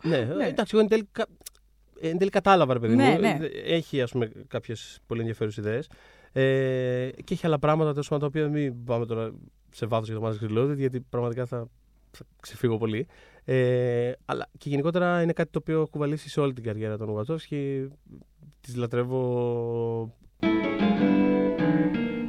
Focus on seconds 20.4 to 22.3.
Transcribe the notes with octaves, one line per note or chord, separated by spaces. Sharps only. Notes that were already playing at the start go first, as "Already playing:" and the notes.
A3 E4
C#4 G#4 C#5
F#2 G#3 D#4 F5 G#5
D3 G3 B3 E4
D3 E3 F#3 D#4
A#3